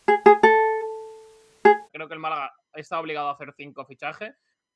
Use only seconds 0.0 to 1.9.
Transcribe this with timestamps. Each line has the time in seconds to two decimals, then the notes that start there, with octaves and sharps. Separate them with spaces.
0.08 G#4
0.26 G#4
0.43 A4
1.65 G#4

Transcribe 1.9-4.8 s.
Creo que el Málaga está obligado a hacer cinco fichajes.